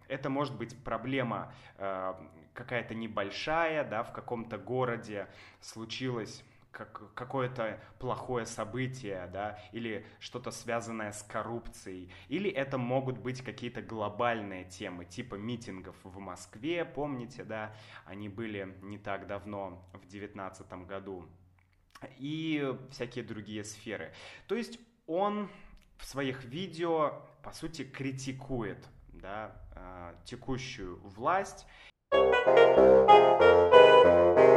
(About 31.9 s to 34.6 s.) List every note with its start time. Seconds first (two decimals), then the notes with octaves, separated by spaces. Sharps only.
32.12 C2 C#5
32.33 B4
32.45 C3 F3 G#3
32.55 A#4
32.76 C2
33.08 C3 F3 G#3 G#4
33.40 F2 A#4
33.72 C3 D#3 G#3 B4
34.04 F2
34.35 C3 D#3 G#3